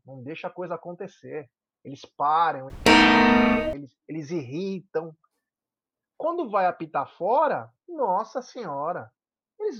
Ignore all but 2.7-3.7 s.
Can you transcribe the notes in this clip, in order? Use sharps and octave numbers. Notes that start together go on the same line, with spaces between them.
A3 B3 D#4 A#4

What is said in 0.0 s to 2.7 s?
não deixa a coisa acontecer. Eles param,